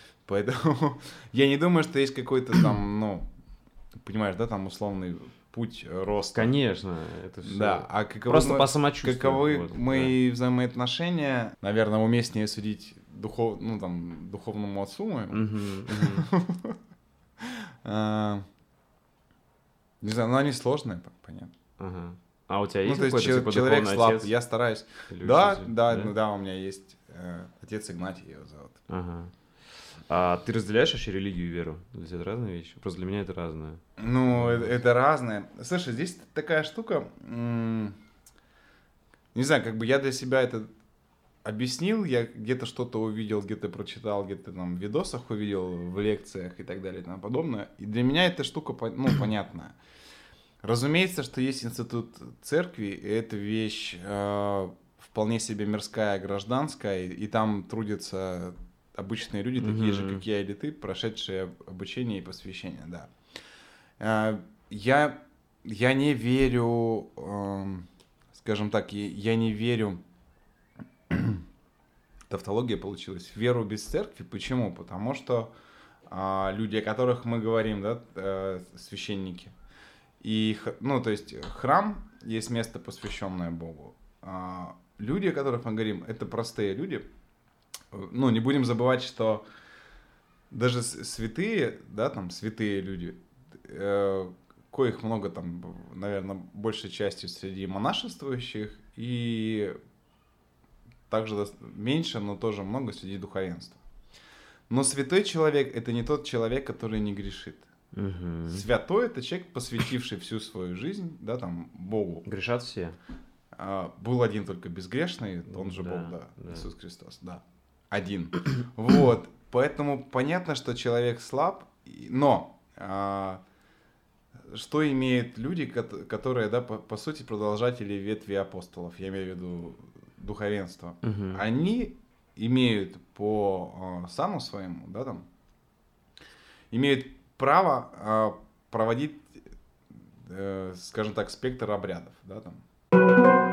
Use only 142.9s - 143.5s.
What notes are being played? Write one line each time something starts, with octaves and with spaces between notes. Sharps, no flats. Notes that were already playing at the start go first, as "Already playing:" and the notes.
F#3 B4
B4
B3
C5